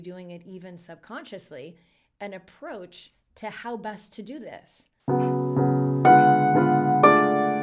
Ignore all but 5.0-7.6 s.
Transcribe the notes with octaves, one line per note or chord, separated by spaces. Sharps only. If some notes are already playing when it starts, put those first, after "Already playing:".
C#3 F#3 B3
C#3 F#3 B3
D3 G#3 B3 F4 B4 F#5
D3 G#3 B3 F4 B4
A3 D4 F4 G#4 D5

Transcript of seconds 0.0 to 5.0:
doing it even subconsciously, an approach to how best to do this.